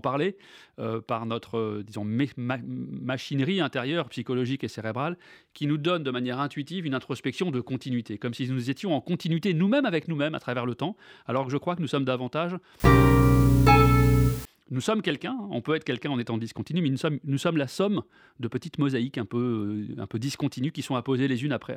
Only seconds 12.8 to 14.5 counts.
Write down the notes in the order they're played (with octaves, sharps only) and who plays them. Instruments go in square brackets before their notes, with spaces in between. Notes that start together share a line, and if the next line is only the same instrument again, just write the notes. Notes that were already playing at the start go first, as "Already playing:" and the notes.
[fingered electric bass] B1 C#3 [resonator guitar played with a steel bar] F3 G4 A#4
[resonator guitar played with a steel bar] A4 G#5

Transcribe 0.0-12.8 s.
parler, euh, par notre, disons, machinerie intérieure, psychologique et cérébrale, qui nous donne de manière intuitive une introspection de continuité, comme si nous étions en continuité nous-mêmes avec nous-mêmes à travers le temps, alors que je crois que nous sommes davantage